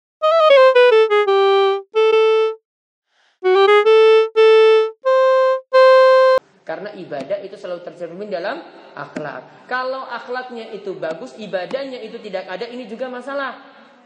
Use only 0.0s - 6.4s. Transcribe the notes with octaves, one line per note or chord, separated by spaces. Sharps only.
D#5
E5
D#5
C#5
C5
B4
A4
G#4
G4
A4
A4
F#4
G4
G#4
A4
A4
C5
C5